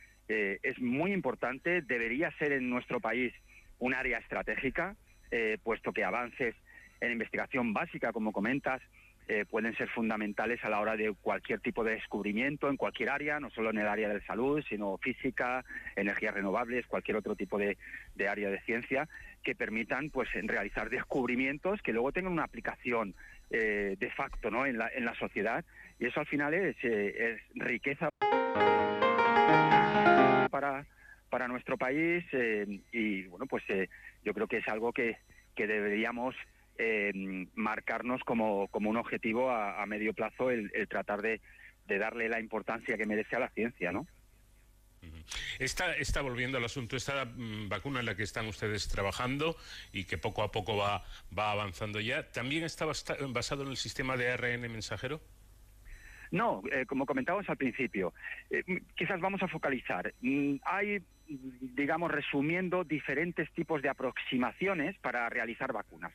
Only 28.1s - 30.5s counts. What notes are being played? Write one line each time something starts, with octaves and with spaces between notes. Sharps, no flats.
G#4
C4 A#4
G#2
G#4
A#4
G#2
A#3 C5
A#4
A#3
G#4
D#3 A#4
C#2 G#4
G#3
F4
C3